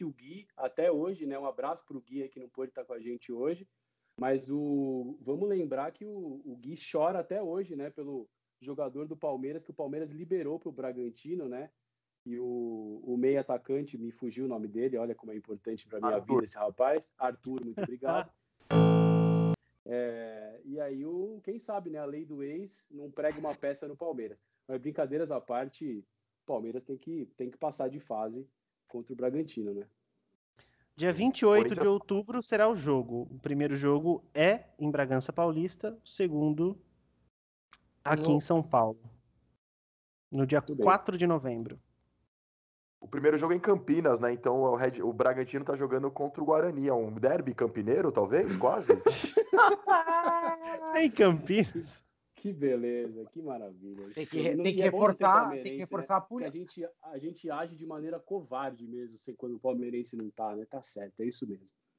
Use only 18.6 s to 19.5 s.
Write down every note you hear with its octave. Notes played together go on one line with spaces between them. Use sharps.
A1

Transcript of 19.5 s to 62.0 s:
É, e aí, o, quem sabe, né? A lei do ex não prega uma peça no Palmeiras. Mas brincadeiras à parte, o Palmeiras tem que, tem que passar de fase contra o Bragantino, né? Dia 28 de outubro será o jogo. O primeiro jogo é em Bragança Paulista, o segundo aqui No- em São Paulo. No dia Muito bem. 4 de novembro. O primeiro jogo é em Campinas, né? Então o, Red- o Bragantino tá jogando contra o Guarani. É um derby campineiro, talvez? Quase? Em Campinas. Que beleza, que maravilha. Tem que, tem que é reforçar, tem que né? reforçar a Porque a polícia. gente, a gente age de maneira covarde mesmo, assim, quando o palmeirense não tá, né? Tá certo, é isso mesmo.